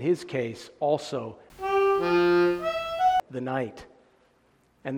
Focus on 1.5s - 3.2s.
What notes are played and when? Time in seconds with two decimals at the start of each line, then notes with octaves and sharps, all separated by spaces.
1.61 G4
1.97 F3
2.62 E5
3.00 F#5